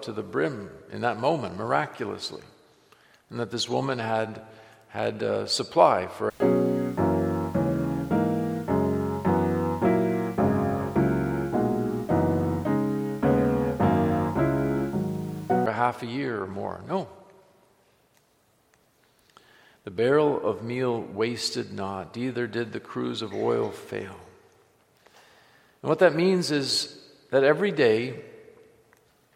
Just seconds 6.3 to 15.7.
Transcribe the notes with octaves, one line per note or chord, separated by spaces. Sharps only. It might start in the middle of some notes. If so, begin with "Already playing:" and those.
B2 F#3 C#4 G#4
F#2 E3 A#3 C#4
D#2 C#3 E3 G#3 C#4
G#2 E3 A#3 D#4 A#4
F#2 C#3 G#3
F#2 E3 B3
A#2 F#3 A#3 E4
G#1 F#2 C#3 G#3
C#2 C#3 F#3 A#3 E4
B1 A#2 G#3 D#4 F#4
F#1 F#2 E3 B3 D#4
C#3 G#3 D#4
D#2 C#3 G#3 B3
G#1 F#2 D#3 A#3
C#2 C#3 G#3 C#4 E4
G#2 D#3 F#3
B2 F#3 B3 F#4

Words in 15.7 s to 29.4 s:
a half a year or more. No. The barrel of meal wasted not, neither did the cruse of oil fail. And what that means is that every day